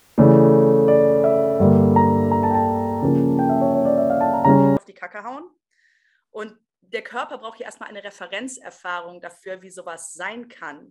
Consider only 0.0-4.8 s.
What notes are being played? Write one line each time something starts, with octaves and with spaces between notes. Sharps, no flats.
C#3 E3 A3 D5
D5
E5
G2 D3 G3 A#3
A#5
A#5
A5
G5
A5
C#3 F3 A#3 C#4
G5
E5
C#5
C#5
D5
E5
F5
A5
A#5
C#3 G3 C#4 A#5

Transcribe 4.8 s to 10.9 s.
auf die Kacke hauen. Und der Körper braucht ja erstmal eine Referenzerfahrung dafür, wie sowas sein kann.